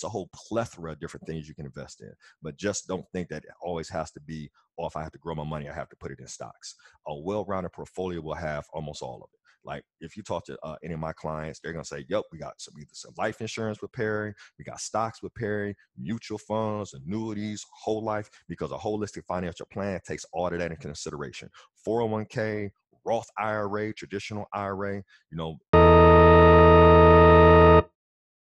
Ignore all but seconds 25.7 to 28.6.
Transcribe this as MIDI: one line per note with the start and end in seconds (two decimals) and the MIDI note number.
25.73 27.79 40
25.73 27.79 69
25.73 27.79 75
25.73 27.79 82